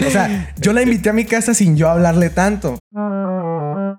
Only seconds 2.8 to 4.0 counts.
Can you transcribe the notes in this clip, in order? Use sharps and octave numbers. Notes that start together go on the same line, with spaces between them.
G#3
G3
F#3
E3
D3
G3